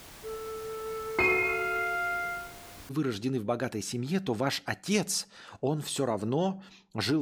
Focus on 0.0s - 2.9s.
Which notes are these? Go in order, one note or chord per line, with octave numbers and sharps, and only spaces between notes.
A4
F#4 F5 C7 D#7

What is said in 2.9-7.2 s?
вы рождены в богатой семье, то ваш отец, он все равно жил